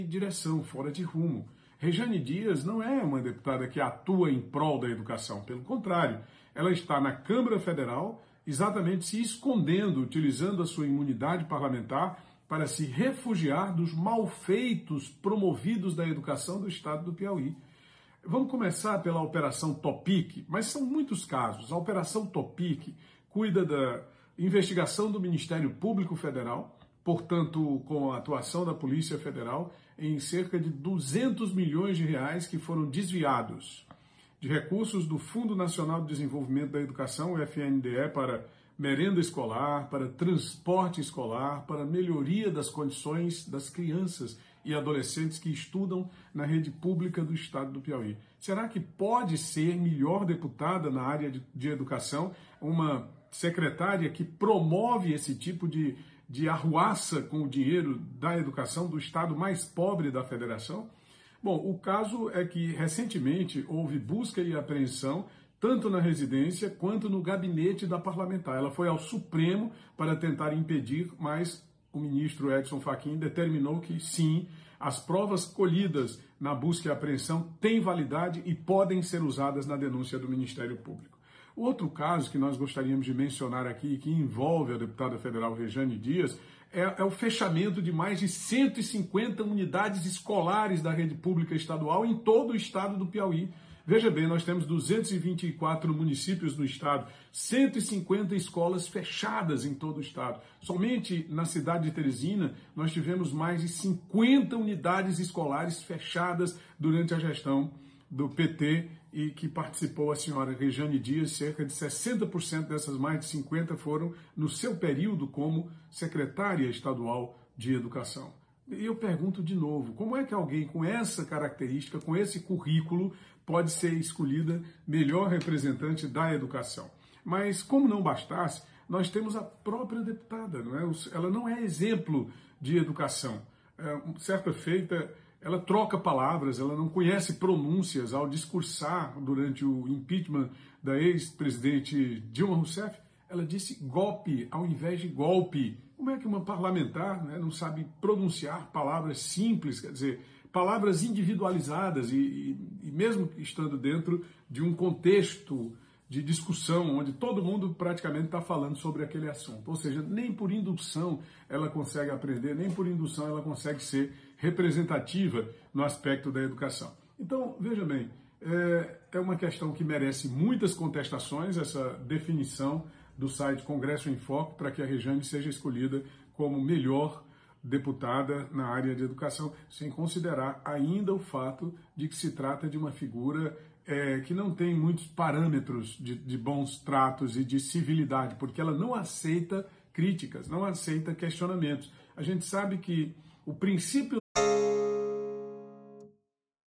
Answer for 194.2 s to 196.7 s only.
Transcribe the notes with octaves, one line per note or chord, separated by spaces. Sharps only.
C#3 G#3 A4 D#5 F5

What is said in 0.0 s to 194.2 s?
direção, fora de rumo. Rejane Dias não é uma deputada que atua em prol da educação, pelo contrário, ela está na Câmara Federal exatamente se escondendo, utilizando a sua imunidade parlamentar para se refugiar dos malfeitos promovidos da educação do estado do Piauí. Vamos começar pela Operação Topic, mas são muitos casos. A Operação Topic cuida da investigação do Ministério Público Federal, portanto, com a atuação da Polícia Federal, em cerca de 200 milhões de reais que foram desviados de recursos do Fundo Nacional de Desenvolvimento da Educação, o FNDE, para merenda escolar, para transporte escolar, para melhoria das condições das crianças e adolescentes que estudam na rede pública do estado do Piauí. Será que pode ser melhor deputada na área de, de educação uma secretária que promove esse tipo de, de arruaça com o dinheiro da educação do estado mais pobre da federação? Bom, o caso é que recentemente houve busca e apreensão tanto na residência quanto no gabinete da parlamentar. Ela foi ao Supremo para tentar impedir, mas o ministro Edson Fachin determinou que sim, as provas colhidas na busca e apreensão têm validade e podem ser usadas na denúncia do Ministério Público. Outro caso que nós gostaríamos de mencionar aqui, que envolve a deputada federal Rejane Dias, é, é, o fechamento de mais de 150 unidades escolares da rede pública estadual em todo o estado do Piauí. Veja bem, nós temos 224 municípios no estado, 150 escolas fechadas em todo o estado. Somente na cidade de Teresina, nós tivemos mais de 50 unidades escolares fechadas durante a gestão do PT e que participou a senhora Rejane Dias, cerca de 60% dessas mais de 50 foram no seu período como secretária estadual de educação. E eu pergunto de novo, como é que alguém com essa característica, com esse currículo, pode ser escolhida melhor representante da educação? Mas como não bastasse, nós temos a própria deputada, não é? Ela não é exemplo de educação. É, certa feita, ela troca palavras, ela não conhece pronúncias ao discursar durante o impeachment da ex-presidente Dilma Rousseff. Ela disse golpe ao invés de golpe. Como é que uma parlamentar né, não sabe pronunciar palavras simples, quer dizer, palavras individualizadas e, e, e mesmo estando dentro de um contexto de discussão, onde todo mundo praticamente está falando sobre aquele assunto. Ou seja, nem por indução ela consegue aprender, nem por indução ela consegue ser representativa no aspecto da educação. Então, veja bem, é, é uma questão que merece muitas contestações, essa definição do site Congresso em Foco, para que a Rejane seja escolhida como melhor deputada na área de educação, sem considerar ainda o fato de que se trata de uma figura é, que não tem muitos parâmetros de, de bons tratos e de civilidade, porque ela não aceita críticas, não aceita questionamentos. A gente sabe que o princípio